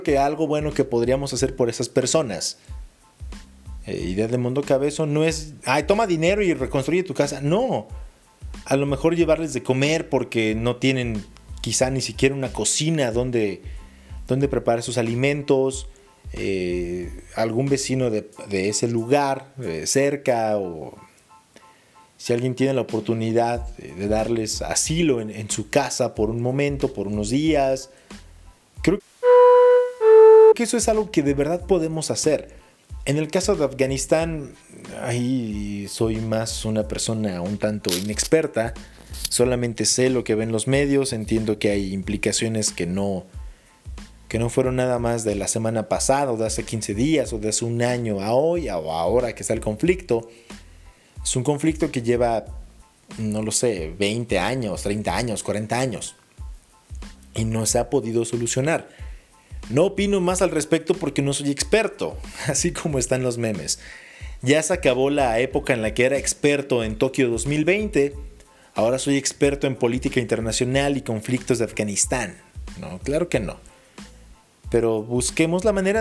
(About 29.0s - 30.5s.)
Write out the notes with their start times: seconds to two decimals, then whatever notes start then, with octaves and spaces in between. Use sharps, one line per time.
29.22 B4
30.00 A4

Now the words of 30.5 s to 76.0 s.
que eso es algo que de verdad podemos hacer. En el caso de Afganistán, ahí soy más una persona un tanto inexperta, solamente sé lo que ven los medios, entiendo que hay implicaciones que no, que no fueron nada más de la semana pasada o de hace 15 días o de hace un año a hoy o ahora que está el conflicto. Es un conflicto que lleva no lo sé, 20 años, 30 años, 40 años. Y no se ha podido solucionar. No opino más al respecto porque no soy experto, así como están los memes. Ya se acabó la época en la que era experto en Tokio 2020, ahora soy experto en política internacional y conflictos de Afganistán. No, claro que no. Pero busquemos la manera